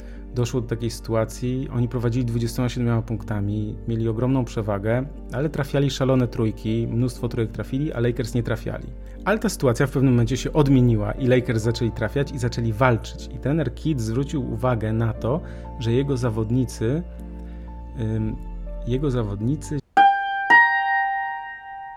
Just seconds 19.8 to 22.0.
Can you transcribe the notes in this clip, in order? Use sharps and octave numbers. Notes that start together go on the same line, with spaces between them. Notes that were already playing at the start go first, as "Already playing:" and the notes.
G5
A#5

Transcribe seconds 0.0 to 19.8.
doszło do takiej sytuacji. Oni prowadzili 27 punktami, mieli ogromną przewagę, ale trafiali szalone trójki, mnóstwo trójek trafili, a Lakers nie trafiali. Ale ta sytuacja w pewnym momencie się odmieniła i Lakers zaczęli trafiać i zaczęli walczyć. I trener Kidd zwrócił uwagę na to, że jego zawodnicy jego zawodnicy